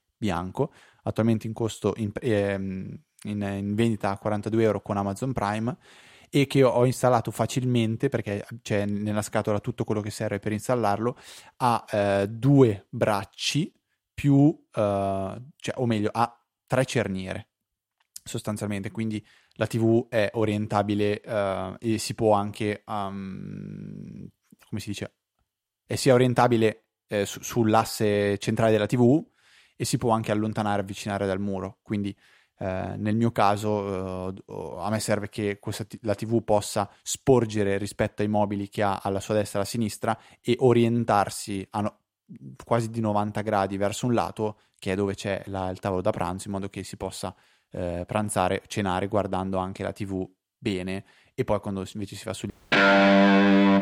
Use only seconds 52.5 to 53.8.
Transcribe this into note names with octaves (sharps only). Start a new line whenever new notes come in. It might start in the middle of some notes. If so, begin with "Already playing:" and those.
D2 G2